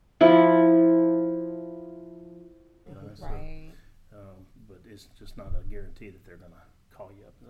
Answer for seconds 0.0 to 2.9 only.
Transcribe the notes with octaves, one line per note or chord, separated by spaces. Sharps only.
F3 E4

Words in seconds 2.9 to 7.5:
You know, so, Right. um, but it's just not a guarantee that they're going to call you up and